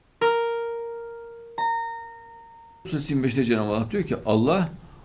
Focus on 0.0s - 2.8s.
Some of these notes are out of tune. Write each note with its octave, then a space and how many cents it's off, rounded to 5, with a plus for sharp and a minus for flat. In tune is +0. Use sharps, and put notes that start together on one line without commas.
A#4 +0
A#5 -20